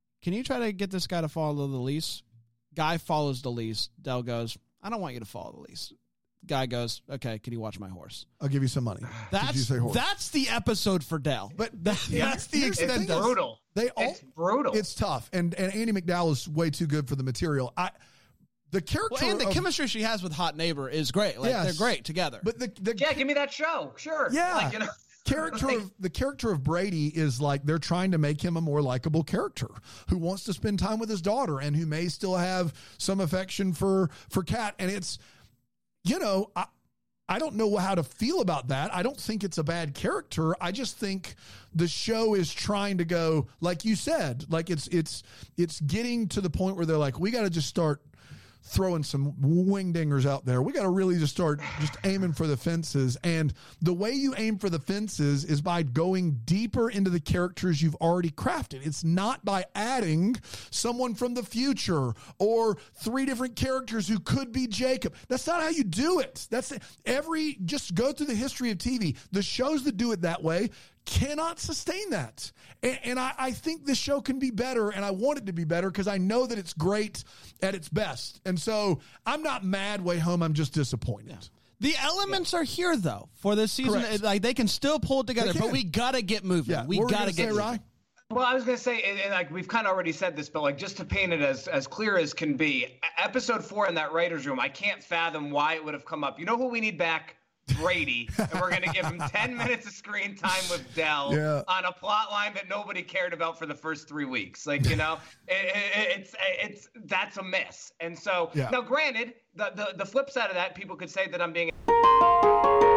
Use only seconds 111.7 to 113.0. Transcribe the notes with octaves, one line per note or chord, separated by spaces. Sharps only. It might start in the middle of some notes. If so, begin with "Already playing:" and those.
A#4
C6
F5
G#4
C#5
A#4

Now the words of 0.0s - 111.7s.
can you try to get this guy to follow the lease? Guy follows the lease. Del goes, I don't want you to follow the lease. Guy goes, okay, can you watch my horse? I'll give you some money. Did you That's say horse? that's the episode for Del. But- That- that's the extent. thing, of- brutal. They all it's brutal. It's tough, and and Andie MacDowell is way too good for the material. I the character Well, and the of- chemistry she has with Hot Neighbor is great. Like Yes. they're great together. but the the yeah, give me that show. Sure. Yeah. Like, you know, character of the character of Brady is like they're trying to make him a more likable character who wants to spend time with his daughter and who may still have some affection for for Kat and it's you know I I don't know how to feel about that. I don't think it's a bad character. I just think the show is trying to go like you said, like it's it's it's getting to the point where they're like we got to just start throwing some wing dingers out there. We got to really just start just aiming for the fences. And the way you aim for the fences is by going deeper into the characters you've already crafted. It's not by adding someone from the future or three different characters who could be Jacob. That's not how you do it. That's every, just go through the history of TV. The shows that do it that way cannot sustain that. And, and I, I think this show can be better, and I want it to be better because I know that it's great at its best. And so I'm not mad way home. I'm just disappointed. The elements are here though for this season. Correct. Like they can still pull it together, but we gotta get moving. Yeah, we what were you gotta gonna get say, moving. Well, I was going to say, and, and like we've kind of already said this, but like just to paint it as as clear as can be, episode four in that writers' room, I can't fathom why it would have come up. You know who we need back? Brady, and we're going to give him 10 minutes of screen time with Del Yeah. on a plot line that nobody cared about for the first three weeks. Like, you know, it, it, it's, it's, that's a miss. And so, Yeah. now granted, the, the, the flip side of that, people could say that I'm being